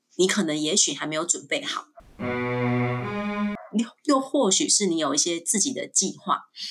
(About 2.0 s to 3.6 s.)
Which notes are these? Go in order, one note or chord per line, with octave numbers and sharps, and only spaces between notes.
B2
G#3